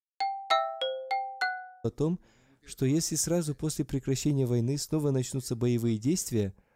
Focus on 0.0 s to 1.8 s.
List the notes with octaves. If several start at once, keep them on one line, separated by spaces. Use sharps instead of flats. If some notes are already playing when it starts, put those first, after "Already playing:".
G5
E5 G5 E6
C5
G5
F#5 F#6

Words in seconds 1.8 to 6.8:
о том, что если сразу после прекращения войны снова начнутся боевые действия,